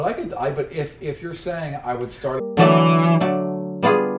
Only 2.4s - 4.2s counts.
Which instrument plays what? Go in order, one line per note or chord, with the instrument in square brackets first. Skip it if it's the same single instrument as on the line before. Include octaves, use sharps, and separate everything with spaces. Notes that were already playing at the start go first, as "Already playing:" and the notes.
Already playing: [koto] G3 A#3
[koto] D3 F#3 A3 D4 [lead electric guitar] E3
[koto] D3 F#3 A3 D4
G3 B3 D4 F4 G#4